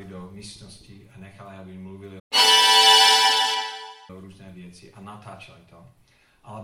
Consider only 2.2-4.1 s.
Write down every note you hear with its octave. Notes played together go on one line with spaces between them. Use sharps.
A4 G5 B5 F#6 G#6 A6